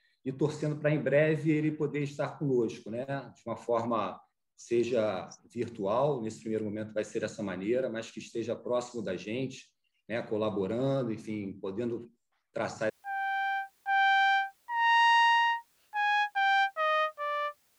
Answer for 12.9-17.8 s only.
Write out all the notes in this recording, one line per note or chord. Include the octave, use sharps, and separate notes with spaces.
G5
G5
A#5
G#5
G5
D#5
D5